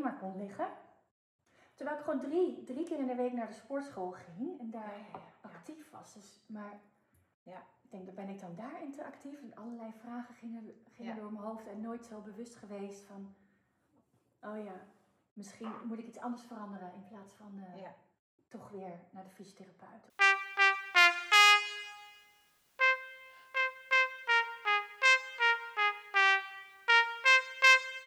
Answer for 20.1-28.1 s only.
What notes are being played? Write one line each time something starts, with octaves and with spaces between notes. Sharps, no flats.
G4
G4
F4
G#4
C5
C5
C5
A#4
G#4
C5
A#4
G#4
G4
A#4
C5
C5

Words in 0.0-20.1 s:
maar kon liggen. Terwijl ik gewoon drie, drie keer in de week naar de sportschool ging en daar Ja, ja, ja. actief was. Dus, maar Ja. Ik denk, dat ben ik dan daarin te actief? En allerlei vragen gingen, gingen Ja. door mijn hoofd en nooit zo bewust geweest van, oh ja, misschien moet ik iets anders veranderen in plaats van eh, Ja. toch weer naar de fysiotherapeut.